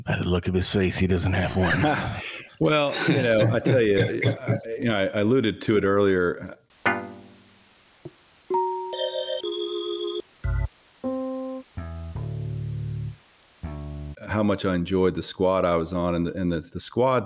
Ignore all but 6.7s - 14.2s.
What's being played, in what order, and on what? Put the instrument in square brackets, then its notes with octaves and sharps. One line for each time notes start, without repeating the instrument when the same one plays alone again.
[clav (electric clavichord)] G2 A#2 B3 D4 F4 G4
[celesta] F#4 A#5
[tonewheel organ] C5 D5 D#5
F4 G#4
A1 F2 B2
[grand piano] C4
[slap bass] E2
D1
D2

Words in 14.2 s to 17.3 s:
how much I enjoyed the squad I was on, and the, and the, the squad